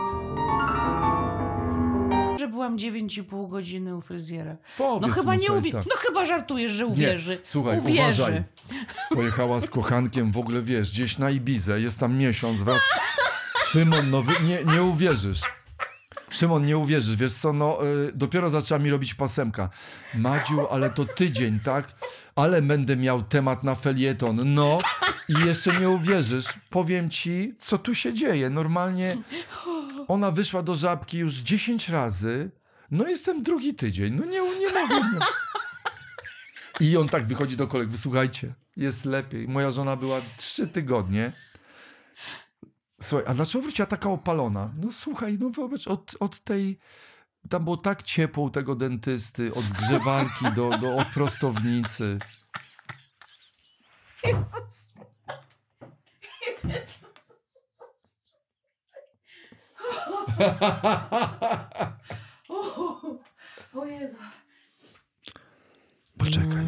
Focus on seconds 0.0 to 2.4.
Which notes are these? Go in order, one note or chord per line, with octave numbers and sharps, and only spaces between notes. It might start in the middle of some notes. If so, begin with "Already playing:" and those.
Already playing: G3 A#5 D6
E1
D3
A#5
C#2 A5 C#6
F6
C#2 E6
A#5 D6
E3
D6
G1 A5 C#6
G1
E3
E2
E2
G3
G3 G5 A#5